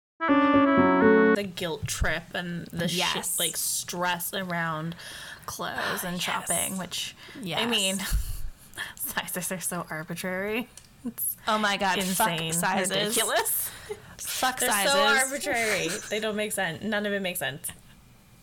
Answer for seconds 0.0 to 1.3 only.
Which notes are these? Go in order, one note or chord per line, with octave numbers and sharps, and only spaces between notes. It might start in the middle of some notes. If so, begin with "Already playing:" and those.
E4
C#4 D4
C#4
E4
F#3
A3 F#4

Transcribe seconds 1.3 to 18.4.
the guilt trip and the Yes. shit, like stress around clothes ah, and Yes. shopping which i mean sizes are so arbitrary it's oh my god, insane fuck sizes. ridiculous Fuck they're sizes. so arbitrary they don't make sense none of it makes sense